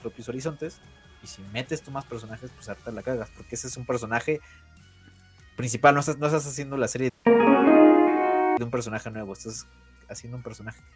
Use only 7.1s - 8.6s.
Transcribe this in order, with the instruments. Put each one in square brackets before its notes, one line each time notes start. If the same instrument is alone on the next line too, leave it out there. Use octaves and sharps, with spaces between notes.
[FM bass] A#3 [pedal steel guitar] A#4
[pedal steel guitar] G#4
[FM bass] C#4
[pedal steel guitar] F#4
[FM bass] D#4 [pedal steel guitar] F4 G#4
[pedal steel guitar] D#4 F#4